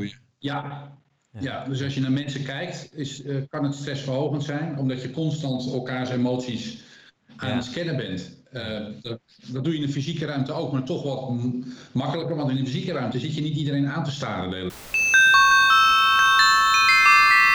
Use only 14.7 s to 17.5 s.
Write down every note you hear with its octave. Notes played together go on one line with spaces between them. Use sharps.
E7
G6
C#6
G6
E6
G6
A6
D#7
C7
D6
B6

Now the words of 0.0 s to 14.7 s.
Ja, ja. dus als je naar mensen kijkt, is, eh, kan het stressverhogend zijn, omdat je constant elkaars emoties aan het scannen bent. Eh, dat, dat doe je in de fysieke ruimte ook, maar toch wat makkelijker, want in de fysieke ruimte zit je niet iedereen aan te staren de hele